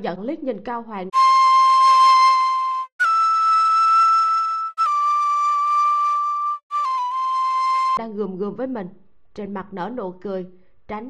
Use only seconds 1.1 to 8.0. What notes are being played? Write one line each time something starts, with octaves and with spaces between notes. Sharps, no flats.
C6
F#6
E6
E6
D6
D6
C6
B5
C6